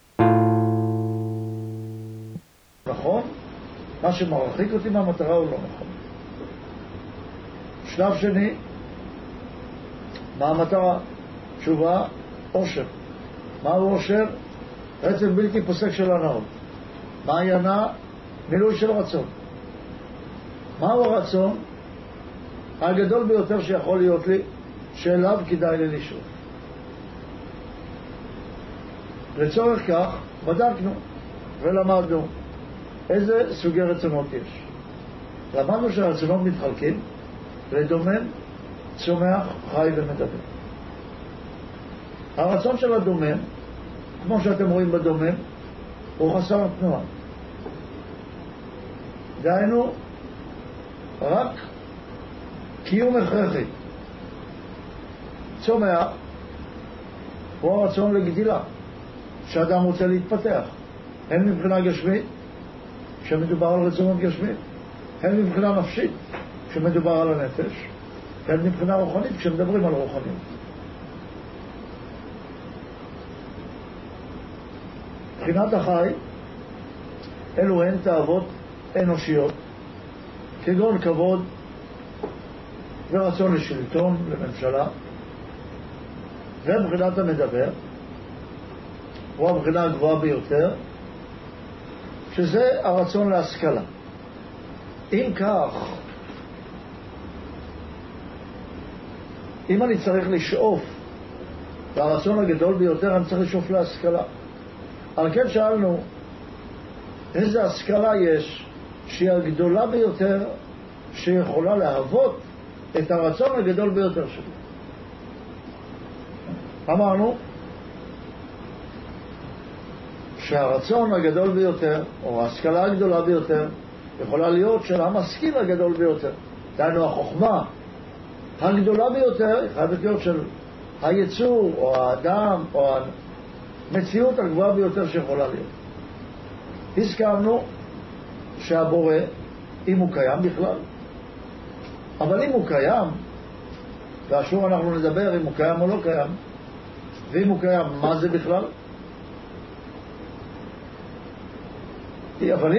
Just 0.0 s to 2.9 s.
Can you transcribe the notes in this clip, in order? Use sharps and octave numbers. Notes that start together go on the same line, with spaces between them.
A2 F4